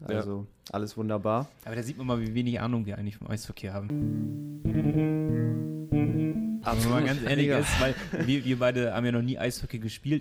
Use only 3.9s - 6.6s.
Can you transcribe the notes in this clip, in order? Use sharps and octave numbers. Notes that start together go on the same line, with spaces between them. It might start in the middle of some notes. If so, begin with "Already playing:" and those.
Already playing: D3
A2
A2 E3
D#3
D3
D#3
A#2
A#2 D3
E3
D#3
A3